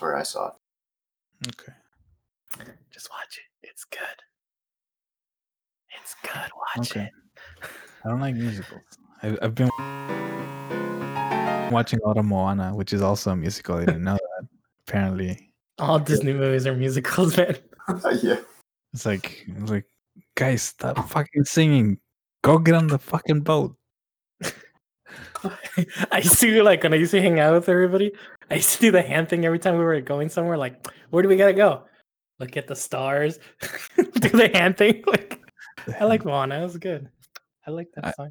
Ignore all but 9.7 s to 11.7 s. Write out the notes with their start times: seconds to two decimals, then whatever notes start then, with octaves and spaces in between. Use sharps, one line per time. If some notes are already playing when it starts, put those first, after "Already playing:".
Already playing: A#5 C6
9.78 C#3
10.08 E3 G3 B3
10.39 C#3
10.70 F3 G#3 B3
11.01 C#3
11.16 G#5 A#5
11.31 F#3 A3 G5 A5
11.46 D#5 F5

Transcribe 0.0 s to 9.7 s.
where I saw it. Okay. Just watch it. It's good. It's good. Watch Okay. it. I don't like musicals. I've, I've been